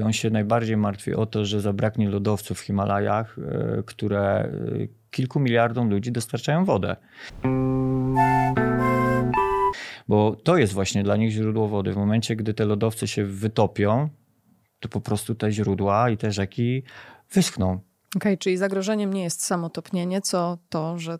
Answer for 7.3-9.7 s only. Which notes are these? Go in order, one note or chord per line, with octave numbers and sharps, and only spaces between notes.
C3
F5 F#5 A5
B2 A3 A4
C5
G4 A5 B5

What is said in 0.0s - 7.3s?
On się najbardziej martwi o to, że zabraknie lodowców w Himalajach, y, które kilku miliardom ludzi dostarczają wodę.